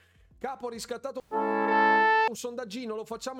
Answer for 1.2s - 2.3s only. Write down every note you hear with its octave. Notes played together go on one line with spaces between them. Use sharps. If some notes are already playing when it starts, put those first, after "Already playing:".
G#3 C#4 E4 A4
A4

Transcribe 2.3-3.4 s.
un sondaggino, lo facciamo